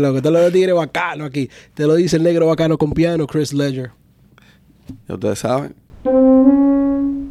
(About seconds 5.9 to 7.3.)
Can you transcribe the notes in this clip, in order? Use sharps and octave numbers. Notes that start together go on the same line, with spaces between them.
C4
C#4